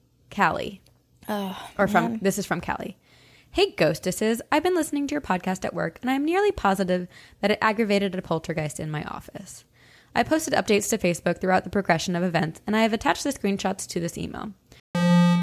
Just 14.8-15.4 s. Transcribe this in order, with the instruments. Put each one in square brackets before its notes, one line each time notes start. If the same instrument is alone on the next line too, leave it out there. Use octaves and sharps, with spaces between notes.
[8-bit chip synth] F3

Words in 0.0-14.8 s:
Callie. Oh, or from this is from Callie. Hey ghostesses, I've been listening to your podcast at work and I'm nearly positive that it aggravated a poltergeist in my office. I posted updates to Facebook throughout the progression of events and I have attached the screenshots to this email.